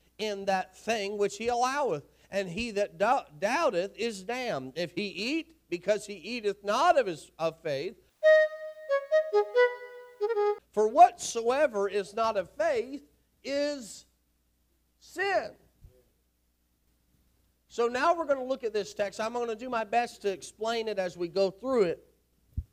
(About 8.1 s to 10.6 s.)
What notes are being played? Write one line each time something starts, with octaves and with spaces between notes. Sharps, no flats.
D#5
C#5
D#5
G#4
B4
G#4
A#4
G#4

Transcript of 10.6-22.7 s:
for whatsoever is not of faith is sin. So now we're going to look at this text. I'm going to do my best to explain it as we go through it.